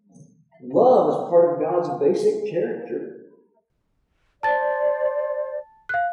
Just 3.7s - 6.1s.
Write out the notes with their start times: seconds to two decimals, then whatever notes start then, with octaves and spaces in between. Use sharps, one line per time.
4.43 C5 D5 A5 A6
5.89 F5 F#6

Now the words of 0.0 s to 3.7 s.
Love is part of God's basic character,